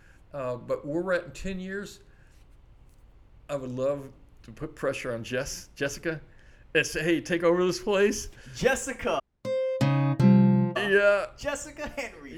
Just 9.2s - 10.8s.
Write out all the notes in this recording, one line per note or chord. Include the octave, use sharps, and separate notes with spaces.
C5
C#3 D#4
C3 F3 G3